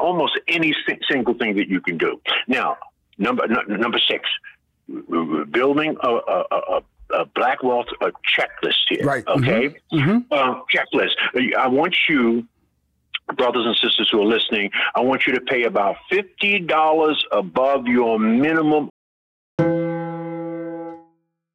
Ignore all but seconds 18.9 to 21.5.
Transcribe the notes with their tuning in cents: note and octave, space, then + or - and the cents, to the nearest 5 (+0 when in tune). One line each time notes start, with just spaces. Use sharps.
E3 +5 C5 -40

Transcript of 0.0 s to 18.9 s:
almost any single thing that you can do. Now, Number n- number six, building a, a, a, a black wealth a checklist here. Right. Okay. Um, checklist. I want you, brothers and sisters who are listening, I want you to pay about fifty dollars above your minimum